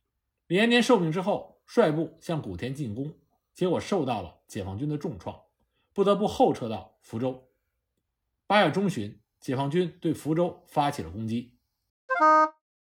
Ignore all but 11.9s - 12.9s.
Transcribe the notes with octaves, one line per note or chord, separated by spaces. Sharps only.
C5
F5
D#4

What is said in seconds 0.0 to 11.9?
李延年受命之后，率部向古田进攻，结果受到了解放军的重创，不得不后撤到福州。八月中旬，解放军对福州发起了攻击，